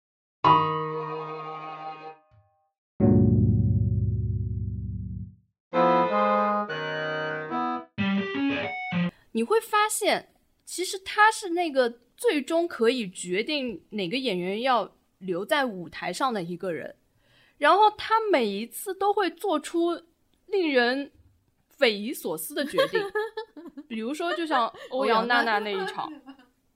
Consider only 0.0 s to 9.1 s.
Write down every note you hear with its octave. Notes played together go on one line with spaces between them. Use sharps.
D#3 B5 C#6
C#2 G2 A#2 D3 F#3
F3 B3 E4 A4 B4 C5
G#3
F#2 B2 D#3 F#6
B3 E4
G3
G4
C#4
G#4 D5
F#5
F3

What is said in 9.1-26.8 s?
你会发现，其实他是那个最终可以决定哪个演员要留在舞台上的一个人。然后他每一次都会做出令人匪夷所思的决定，比如说就像 欧阳娜娜那一场，